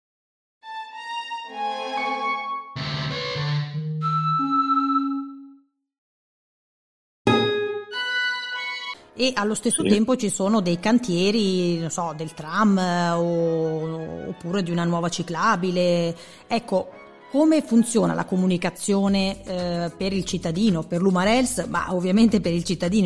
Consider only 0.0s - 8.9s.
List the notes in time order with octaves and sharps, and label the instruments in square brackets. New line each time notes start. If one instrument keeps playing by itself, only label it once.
[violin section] A5
A#5
A3 C4 G#5
[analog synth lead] C#6
[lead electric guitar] D2 C3
B4 C#5
D3
[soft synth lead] D#3
[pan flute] E6
[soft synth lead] C#4
[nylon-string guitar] G#4
[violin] B5 F#6
B5 C#6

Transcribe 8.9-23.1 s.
e allo stesso sì. tempo ci sono dei cantieri, non so, del tram o, oppure di una nuova ciclabile. Ecco, come funziona la comunicazione eh, per il cittadino, per l'Umarels, ma ovviamente per il cittadino